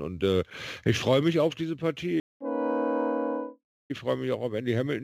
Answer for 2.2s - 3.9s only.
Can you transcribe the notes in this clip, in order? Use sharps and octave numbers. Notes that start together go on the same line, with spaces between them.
A#3 C#4 D#4 B4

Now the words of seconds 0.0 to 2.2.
Und äh, ich freue mich auf diese Partie.